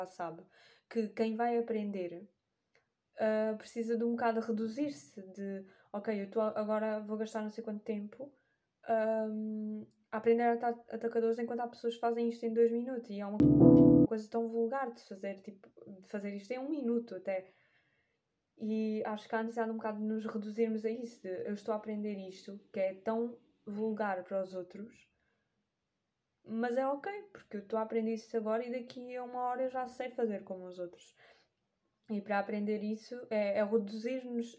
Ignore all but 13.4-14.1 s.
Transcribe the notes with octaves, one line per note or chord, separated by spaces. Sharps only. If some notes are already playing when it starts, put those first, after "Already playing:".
Already playing: D2 C3 E3 B3 D4
C3 E3 B3 D4